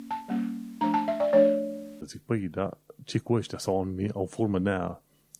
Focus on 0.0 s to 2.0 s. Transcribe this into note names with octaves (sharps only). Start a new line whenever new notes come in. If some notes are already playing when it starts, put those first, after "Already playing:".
Already playing: A#3 C#4
A5
G3 A#3 C#4
F3 A3 D4 A#5
A5
E5
D5
F3 A3 D4 C#5